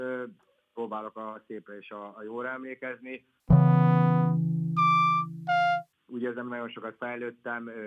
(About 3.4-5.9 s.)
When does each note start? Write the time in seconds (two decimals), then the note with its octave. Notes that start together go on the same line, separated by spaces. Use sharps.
3.50 C#3 E3 B3
4.77 D6
5.48 F5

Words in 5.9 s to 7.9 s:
Úgy érzem, nagyon sokat fejlődtem